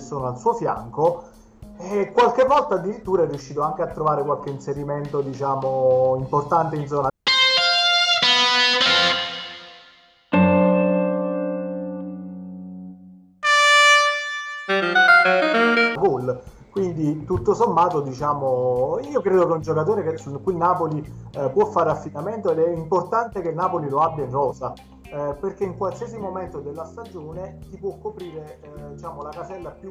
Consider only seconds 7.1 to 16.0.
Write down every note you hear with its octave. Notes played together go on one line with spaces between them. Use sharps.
C5
F5
B3
C4 F4
F#2 D4 C5 A5
D5
G3
F3
F#5
F5
F#3
D#4
A#3
A#4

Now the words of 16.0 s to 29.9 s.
gol. Quindi tutto sommato diciamo io credo che è un giocatore che, su cui Napoli eh, può fare affidamento ed è importante che Napoli lo abbia in rosa eh, perché in qualsiasi momento della stagione ti può coprire eh, diciamo, la casella più